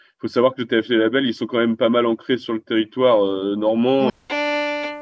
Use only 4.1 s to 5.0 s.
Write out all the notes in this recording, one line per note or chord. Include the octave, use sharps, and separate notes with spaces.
D4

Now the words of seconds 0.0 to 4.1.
faut savoir que le TFT Label, ils sont quand même pas mal ancrés sur le territoire normand.